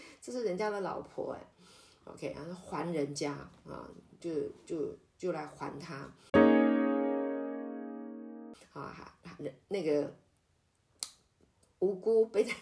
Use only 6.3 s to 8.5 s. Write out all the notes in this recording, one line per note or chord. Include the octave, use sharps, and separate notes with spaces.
A#3 C#4 D#4 G#4 C#5